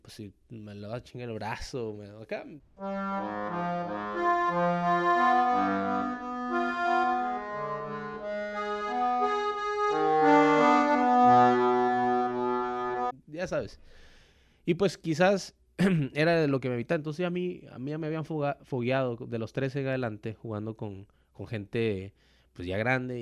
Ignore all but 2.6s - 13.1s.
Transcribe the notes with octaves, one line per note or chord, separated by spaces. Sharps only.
G3
G#2
F3
G#2
F4
F3
F4
B3
G2
B3
B3
F4
B3
G#3
D3
G#3
G#3
G#4
B3
G#4
G#4
D#3
D4
B3
B3
B2
B3
B2
B2
B3
B3